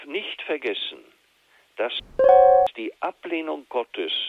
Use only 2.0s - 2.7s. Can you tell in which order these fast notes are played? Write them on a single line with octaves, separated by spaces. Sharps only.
C5 C#5 F#5